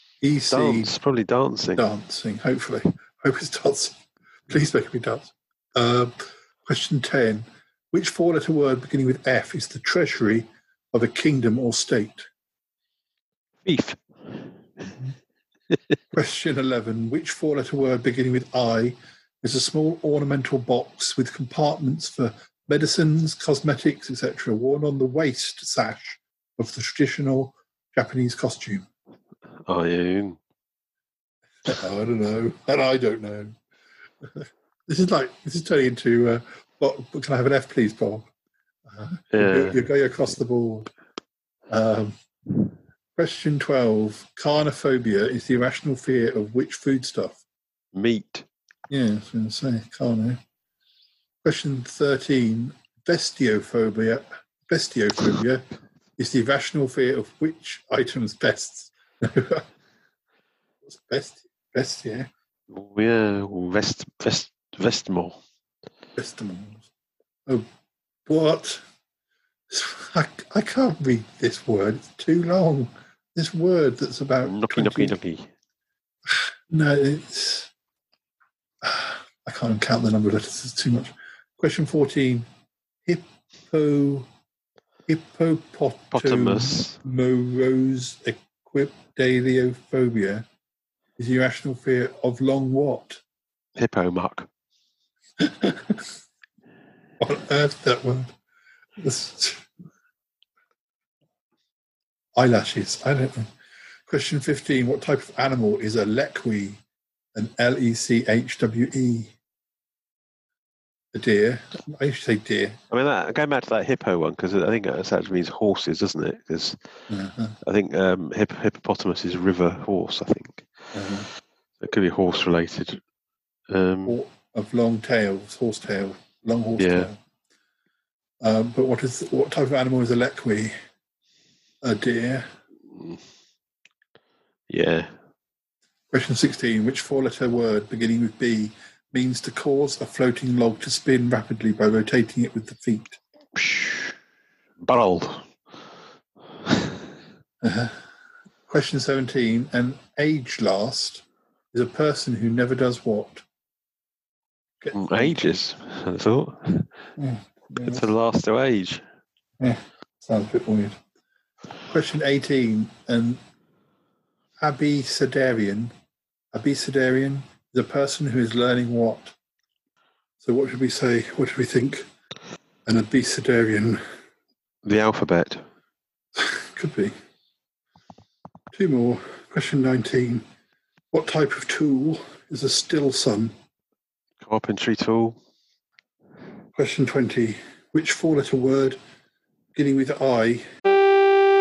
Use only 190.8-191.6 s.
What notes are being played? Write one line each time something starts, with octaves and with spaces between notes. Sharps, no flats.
G4